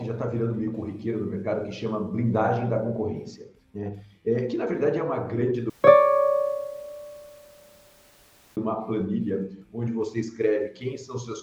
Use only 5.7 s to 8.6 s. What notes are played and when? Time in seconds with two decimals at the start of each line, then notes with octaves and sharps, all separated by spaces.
5.84 C#5 D5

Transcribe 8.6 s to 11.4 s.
uma planilha onde você escreve quem são seus